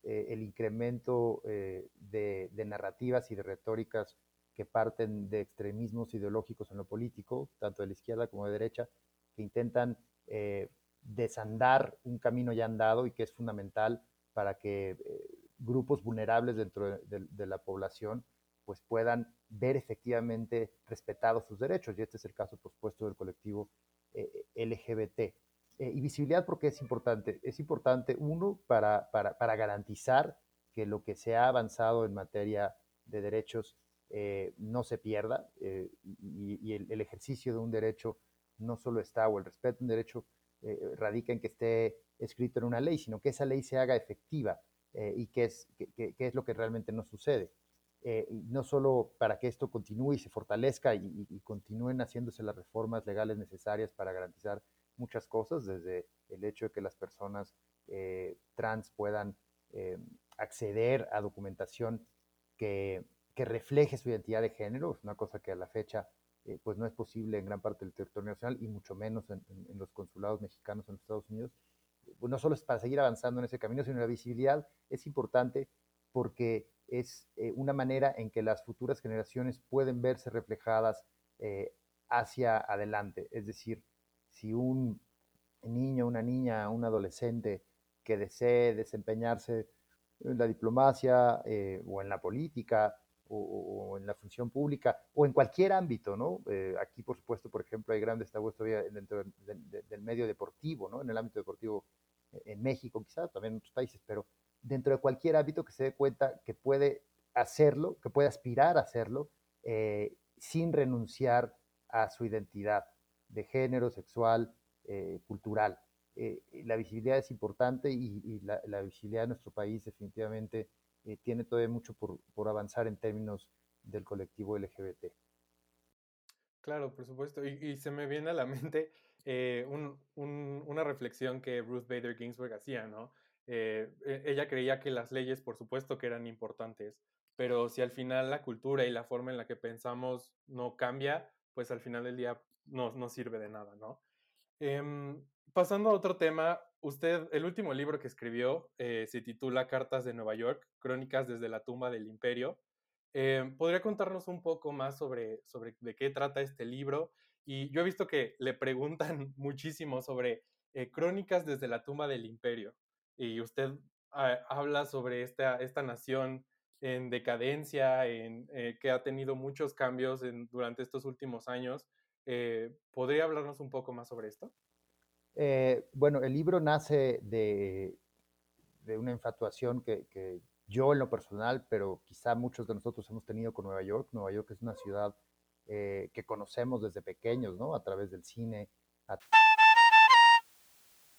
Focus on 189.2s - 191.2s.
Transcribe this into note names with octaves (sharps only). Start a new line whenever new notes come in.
A5
A5
A#5
A5
C6
A#5